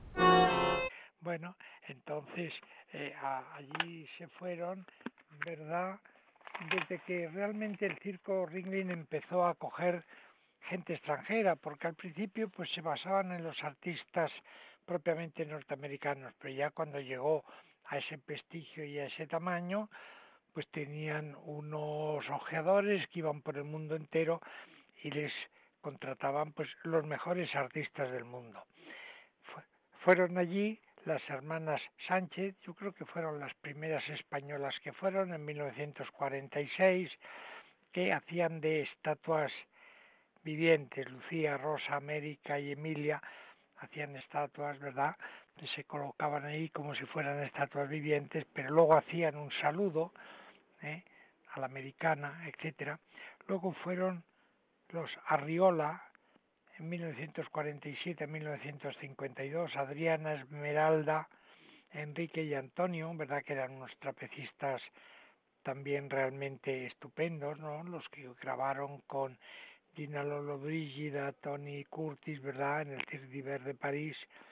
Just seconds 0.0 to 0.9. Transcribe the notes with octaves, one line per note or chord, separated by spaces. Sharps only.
G#2 F3 A#3 C#4 F#4
F2 C#3 F#3 A3 C5